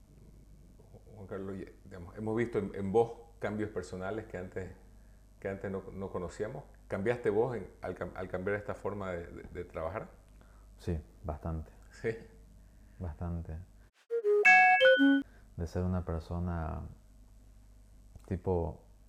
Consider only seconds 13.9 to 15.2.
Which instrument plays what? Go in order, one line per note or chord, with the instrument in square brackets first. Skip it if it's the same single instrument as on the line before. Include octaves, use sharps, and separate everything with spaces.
[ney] A#4
G#4
[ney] F#5 [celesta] G#6 C#7 E7
[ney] C5 [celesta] F#6 G7
[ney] C#4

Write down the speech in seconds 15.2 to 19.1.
De ser una persona tipo,